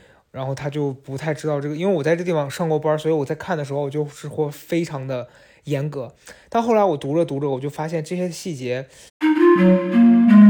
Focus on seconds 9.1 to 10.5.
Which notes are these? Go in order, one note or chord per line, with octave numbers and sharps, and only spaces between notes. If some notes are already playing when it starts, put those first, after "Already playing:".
D#4
D#4
F4
F#3
A#3
G#3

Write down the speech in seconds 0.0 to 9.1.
然后他就不太知道这个。因为我在这地方上过班，所以我在看的时候，我就是会非常的严格。但后来我读着读着，我就发现这些细节，